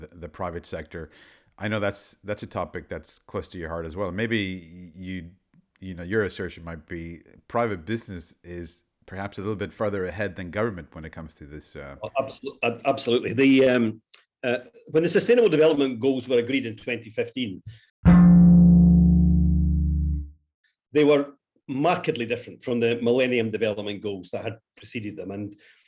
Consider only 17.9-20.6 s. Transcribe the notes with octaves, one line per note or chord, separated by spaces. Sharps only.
D2 F3 D4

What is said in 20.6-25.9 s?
they were markedly different from the Millennium Development Goals that had preceded them, and